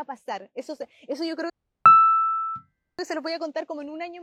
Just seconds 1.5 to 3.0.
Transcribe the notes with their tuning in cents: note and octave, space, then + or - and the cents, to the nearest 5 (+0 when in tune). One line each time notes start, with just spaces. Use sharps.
E6 +5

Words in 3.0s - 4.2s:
que se los voy a contar como en un año